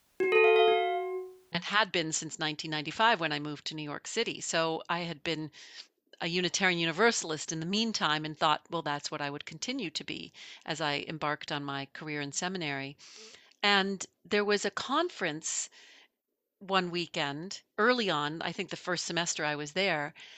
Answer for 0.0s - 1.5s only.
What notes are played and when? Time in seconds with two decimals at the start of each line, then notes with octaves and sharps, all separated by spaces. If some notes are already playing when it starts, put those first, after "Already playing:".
0.20 F#4
0.32 A4
0.44 F5
0.56 F5
0.68 F#4